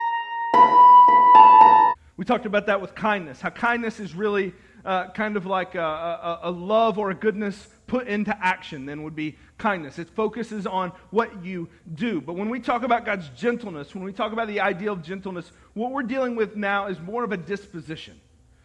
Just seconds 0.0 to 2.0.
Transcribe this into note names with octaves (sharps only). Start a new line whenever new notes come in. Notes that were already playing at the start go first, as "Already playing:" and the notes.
Already playing: A#5
B5
B5
A5
A#5